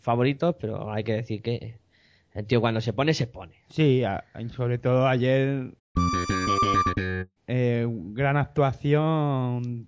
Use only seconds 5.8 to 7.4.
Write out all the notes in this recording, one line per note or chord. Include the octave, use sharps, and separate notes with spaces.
F2 D6
F2
F#2
G2
G2
F#2
F2
F#2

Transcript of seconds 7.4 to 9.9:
eh, gran actuación